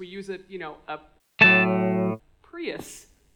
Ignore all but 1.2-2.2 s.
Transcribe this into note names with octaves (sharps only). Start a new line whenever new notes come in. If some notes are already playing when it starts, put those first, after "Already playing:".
A2 F#3 A3 A5